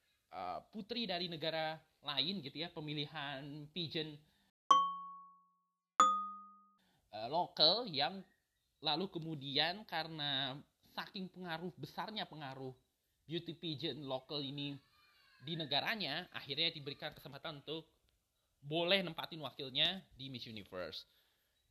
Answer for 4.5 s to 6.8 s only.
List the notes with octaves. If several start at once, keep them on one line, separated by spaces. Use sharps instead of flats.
C#6
D#6